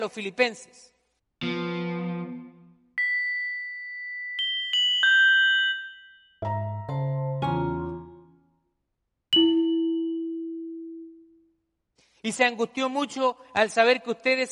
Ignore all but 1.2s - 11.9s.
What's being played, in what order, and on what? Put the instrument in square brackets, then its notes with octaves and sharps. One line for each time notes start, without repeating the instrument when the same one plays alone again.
[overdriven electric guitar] F3 [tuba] B3
[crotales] B6
G7
F#7
G6
[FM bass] G#2 [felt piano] E5 A#5
[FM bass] C#3 [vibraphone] C5 A5 C6
[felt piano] E2 [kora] C#4 [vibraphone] F4 A#5 C6
[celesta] E4 F#7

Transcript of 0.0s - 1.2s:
los filipenses